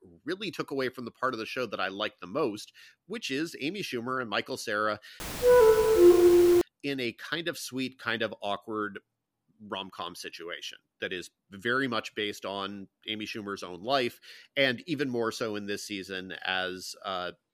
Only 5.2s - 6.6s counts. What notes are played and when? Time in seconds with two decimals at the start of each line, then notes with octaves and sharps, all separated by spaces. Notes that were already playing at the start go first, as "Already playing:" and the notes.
5.42 B4
5.61 A4
5.96 F4
6.10 F#4
6.15 F4